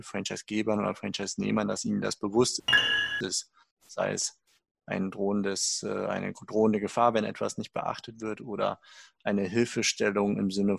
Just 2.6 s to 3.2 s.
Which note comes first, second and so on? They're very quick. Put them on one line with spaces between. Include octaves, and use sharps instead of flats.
F7 G#6 F#7